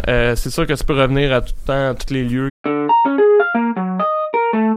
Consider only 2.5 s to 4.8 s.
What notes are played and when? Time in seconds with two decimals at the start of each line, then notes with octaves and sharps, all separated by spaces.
2.66 D3
2.89 A#5
3.06 C#4
3.18 G#4
3.40 F5
3.55 A#3
3.77 F#3
4.00 D#5
4.34 A#4
4.53 A3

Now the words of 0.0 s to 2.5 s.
Euh, c'est sûr que tu peux revenir à tout le temps, à tous les lieux